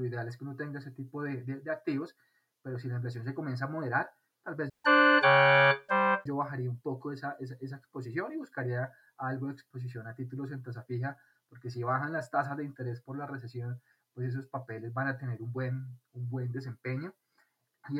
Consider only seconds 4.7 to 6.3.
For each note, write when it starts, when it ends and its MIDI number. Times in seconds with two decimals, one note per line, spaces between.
4.86 5.18 62
4.86 5.18 72
4.86 5.18 74
4.86 5.18 90
5.23 5.71 49
5.23 5.71 73
5.23 5.71 79
5.23 5.71 86
5.23 5.71 90
5.90 6.14 55
5.90 6.14 72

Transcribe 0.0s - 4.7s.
ideal es que uno tenga ese tipo de, de, activos, pero si la inflación se comienza a moderar, tal vez